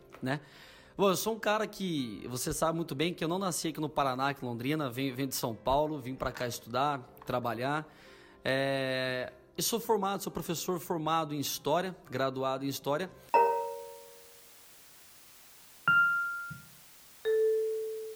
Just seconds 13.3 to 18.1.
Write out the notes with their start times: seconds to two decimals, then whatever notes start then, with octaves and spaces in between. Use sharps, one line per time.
13.34 A#4 C#5 A#5
15.88 F6
17.25 A4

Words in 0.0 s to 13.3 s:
né? Bom, eu sou um cara que você sabe muito bem que eu não nasci aqui no Paraná, aqui em Londrina, venho de São Paulo, vim para cá estudar, trabalhar. É, e sou formado, sou professor formado em História, graduado em História.